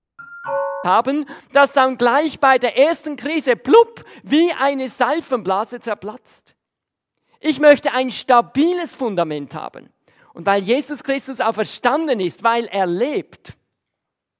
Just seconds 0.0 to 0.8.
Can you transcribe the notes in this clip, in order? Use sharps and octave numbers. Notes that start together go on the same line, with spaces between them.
F6
C#5 A5 A#5 C6 C#6 F#6